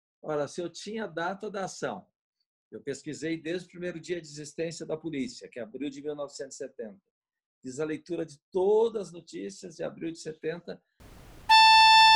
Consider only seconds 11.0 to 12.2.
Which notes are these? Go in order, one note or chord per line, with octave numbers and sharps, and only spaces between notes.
A5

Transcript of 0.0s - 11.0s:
Ora, se eu tinha a data da ação, eu pesquisei desde o primeiro dia de existência da polícia, que é abril de 1970. Fiz a leitura de todas as notícias de abril de 70